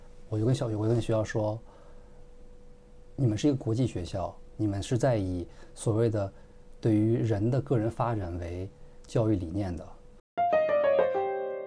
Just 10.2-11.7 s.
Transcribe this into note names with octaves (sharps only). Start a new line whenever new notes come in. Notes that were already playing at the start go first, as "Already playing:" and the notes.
F5
D#5
D5
C#5
C5
G4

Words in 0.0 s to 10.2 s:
我就跟校我就跟学校说，你们是一个国际学校，你们是在以所谓的对于人的个人发展为教育理念的，